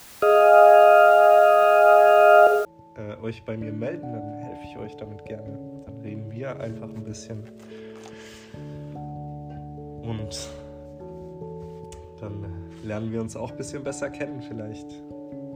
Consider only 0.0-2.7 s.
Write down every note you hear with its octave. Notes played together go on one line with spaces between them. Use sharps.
G#4 D#5 F5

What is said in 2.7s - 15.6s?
äh, euch bei mir melden, dann helfe ich euch damit gerne. Dann reden wir einfach ein bisschen. Und dann lernen wir uns auch ein bisschen besser kennen vielleicht.